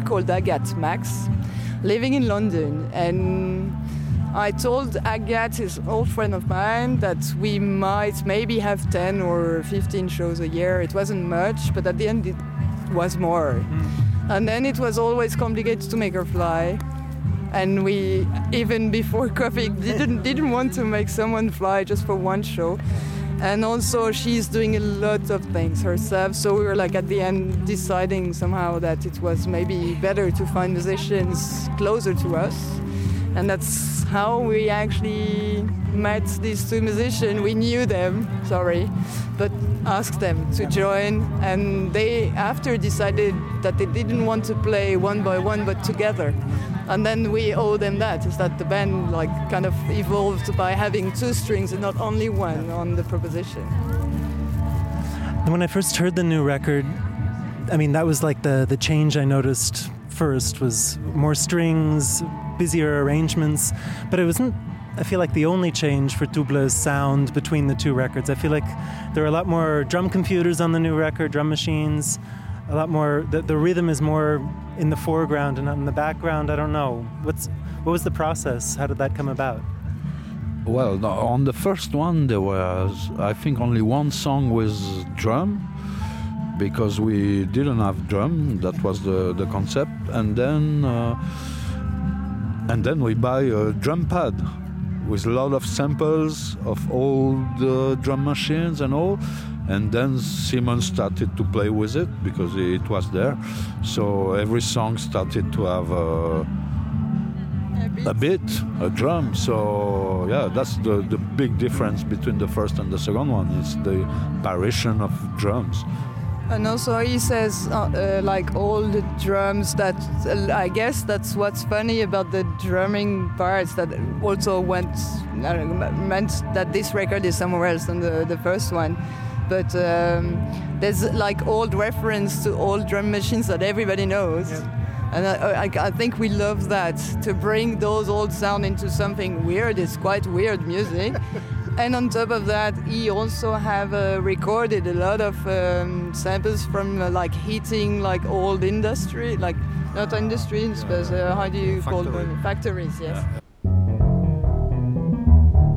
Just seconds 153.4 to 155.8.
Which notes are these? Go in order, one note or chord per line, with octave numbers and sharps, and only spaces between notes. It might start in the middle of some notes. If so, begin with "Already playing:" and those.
F#2
A2
F1
D#3
D#1
B2
E3
A#3
D#2
D1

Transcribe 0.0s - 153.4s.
called Agathe Max, living in London, and I told Agathe, his old friend of mine, that we might maybe have 10 or 15 shows a year. It wasn't much, but at the end it was more. Mm. And then it was always complicated to make her fly and we even before COVID didn't didn't want to make someone fly just for one show. And also she's doing a lot of things herself, so we were like at the end deciding somehow that it was maybe better to find musicians closer to us. And that's how we actually met these two musicians. We knew them, sorry, but asked them to join. And they, after, decided that they didn't want to play one by one, but together and then we owe them that is that the band like kind of evolved by having two strings and not only one on the proposition when i first heard the new record i mean that was like the the change i noticed first was more strings busier arrangements but it wasn't I feel like the only change for Tout Bleu's sound between the two records. I feel like there are a lot more drum computers on the new record, drum machines, a lot more. The, the rhythm is more in the foreground and not in the background. I don't know. What's what was the process? How did that come about? Well, on the first one, there was I think only one song with drum because we didn't have drum. That was the the concept, and then uh, and then we buy a drum pad with a lot of samples of old uh, drum machines and all and then Simon started to play with it because it was there. So every song started to have a, a bit, a drum. So yeah, that's the, the big difference between the first and the second one. It's the apparition of drums. And also, he says, uh, uh, like all the drums that uh, I guess that's what's funny about the drumming parts that also went meant that this record is somewhere else than the, the first one but um, there's like old reference to old drum machines that everybody knows. Yeah. And I, I, I, think we love that to bring those old sound into something weird. It's quite weird music. and on top of that, he also have uh, recorded a lot of um, samples from uh, like heating, like old industry, like not industries, but uh, how do you Factory. call them? Factories, yes.